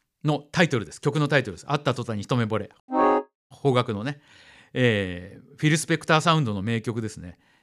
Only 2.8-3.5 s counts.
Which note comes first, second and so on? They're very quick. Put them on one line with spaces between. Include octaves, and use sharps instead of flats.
C4 D#4 F#4 C#5 G#4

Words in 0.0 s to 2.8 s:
のタイトルです。曲のタイトルです。会った途端に一目惚れ。